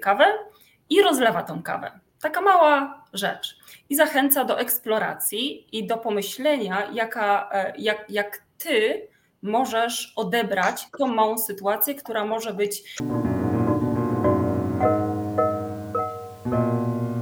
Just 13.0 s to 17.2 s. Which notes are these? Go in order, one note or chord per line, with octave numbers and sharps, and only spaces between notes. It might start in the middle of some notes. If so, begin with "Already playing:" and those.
Already playing: B2 D3
A#2 D#4 F#4 D5
F#2
G#2
A#2
D3 D#4 F#4 D5
B2
B2
A#2
G#2
F#2 D#4 F#4 D5
G#2 A#4 D#5 F#5
A#4 D#5 F#5
A#4 D#5 F#5
B2
A#2 A#4 D#5 F#5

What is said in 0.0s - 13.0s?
kawę i rozlewa tą kawę. Taka mała rzecz. I zachęca do eksploracji i do pomyślenia, jaka, e, jak, jak ty możesz odebrać tą małą sytuację, która może być